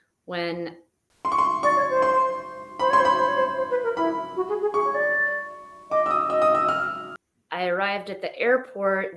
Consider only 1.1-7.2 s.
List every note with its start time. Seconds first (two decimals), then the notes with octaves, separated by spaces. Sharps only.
1.25 C6
1.32 C#6
1.38 C6
1.63 D5 C#6
1.76 C#5
1.90 C5
2.02 C6
2.79 C5 B5
2.90 C#5 C6
2.99 C5
3.05 C#5 B5
3.19 C5
3.28 C#5
3.38 C5
3.57 C5
3.70 B4
3.83 A#4
3.97 E4 B5
4.36 F#4
4.49 G#4
4.61 G#4
4.74 G#4 C#6
4.85 C#5
4.94 D5
5.90 D#5 D6
6.06 E6
6.11 D#6
6.29 D#5 E6
6.42 D#6
6.55 E6
6.68 F6